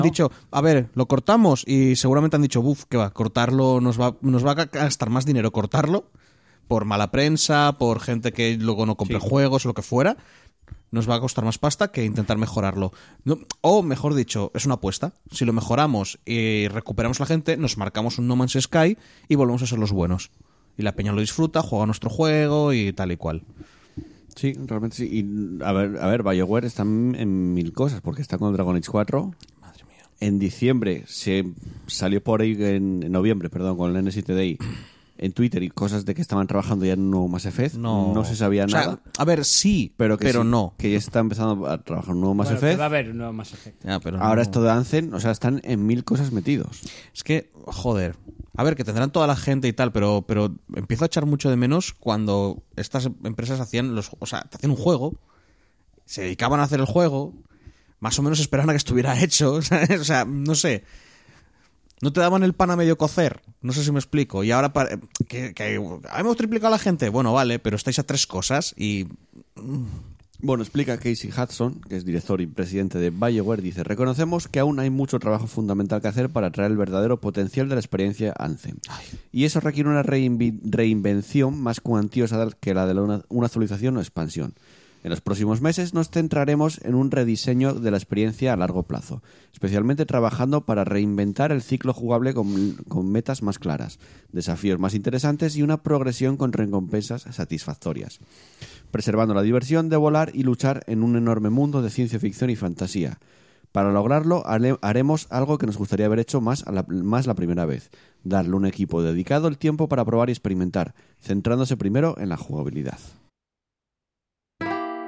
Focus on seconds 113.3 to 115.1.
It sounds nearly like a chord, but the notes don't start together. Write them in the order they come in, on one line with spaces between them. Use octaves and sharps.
E4 A#3 G4